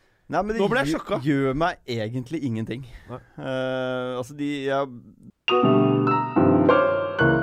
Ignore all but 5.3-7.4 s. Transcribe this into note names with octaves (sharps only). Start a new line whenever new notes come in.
B3 F#4 D#6 F7
B2 D3 G3 A3
A#5 E6
G2 C3 D#3 F3
C5 C#5 D6 F6
C#2 E3 A#3 C#6 F#6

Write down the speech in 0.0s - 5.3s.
nei, men det nå ble jeg gjør- sjokka. gjør meg egentlig ingenting. Eh, altså, de jeg,